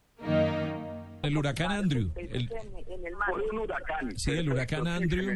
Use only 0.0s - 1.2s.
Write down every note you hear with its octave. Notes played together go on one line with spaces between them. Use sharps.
F#2 D#3 A#3 D#4